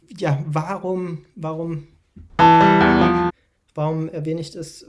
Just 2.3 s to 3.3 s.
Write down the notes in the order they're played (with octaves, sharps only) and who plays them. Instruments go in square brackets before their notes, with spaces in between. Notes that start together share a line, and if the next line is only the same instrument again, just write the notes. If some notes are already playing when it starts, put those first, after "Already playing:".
[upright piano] E3 [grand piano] A5
[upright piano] G3
E2
F3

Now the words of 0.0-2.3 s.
ja, warum, warum,